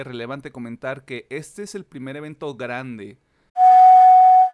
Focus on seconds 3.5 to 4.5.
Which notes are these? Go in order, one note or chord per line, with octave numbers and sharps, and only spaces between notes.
F#5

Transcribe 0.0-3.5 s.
relevante comentar que este es el primer evento grande